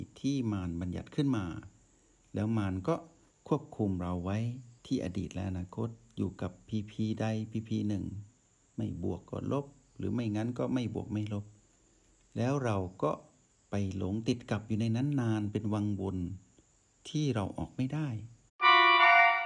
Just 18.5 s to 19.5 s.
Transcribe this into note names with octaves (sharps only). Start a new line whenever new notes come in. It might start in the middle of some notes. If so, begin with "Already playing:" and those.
F4 F#4 B5 D6
F5 F#5 A#5 D6